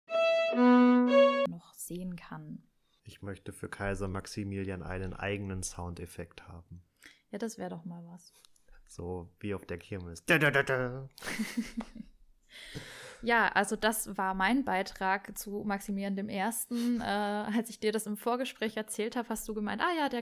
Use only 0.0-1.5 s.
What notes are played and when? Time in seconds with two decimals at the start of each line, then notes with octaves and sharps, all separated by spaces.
0.10 E5
0.55 B3
1.08 C#5